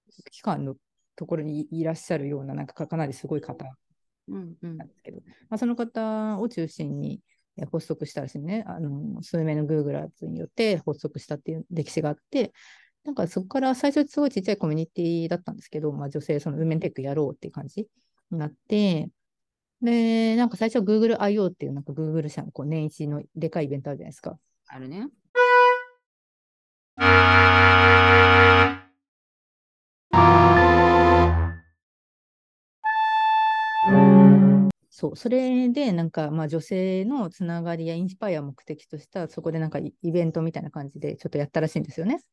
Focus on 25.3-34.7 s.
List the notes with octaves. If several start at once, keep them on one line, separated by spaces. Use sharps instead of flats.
B4
F#2 B3 A#4
F#2 B2 E3 F4 A#5 D6
E2 B3 C4 A4 A6
A5
C#3 F#3 G3